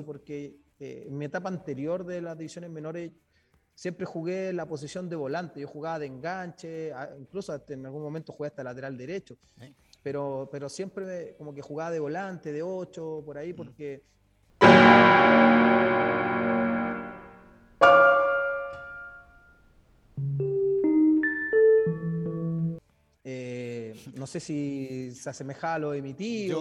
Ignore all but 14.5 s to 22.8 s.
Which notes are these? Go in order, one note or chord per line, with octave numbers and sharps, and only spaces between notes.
G1 D#2 A#2 F#3 B5
C#5 F5 D6 F6
C#3
G4
D#4
A6
A4
E3
E3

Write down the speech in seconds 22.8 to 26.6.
eh, no sé si se asemejaba a lo de mi tío.